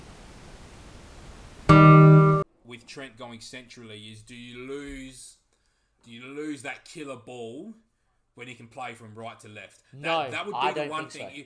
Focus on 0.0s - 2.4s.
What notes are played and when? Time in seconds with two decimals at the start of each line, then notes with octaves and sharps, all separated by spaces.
1.69 D#3 G3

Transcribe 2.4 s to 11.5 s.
with Trent going centrally is: do you lose? Do you lose that killer ball when he can play from right to left? That, No, that would be I the one thing.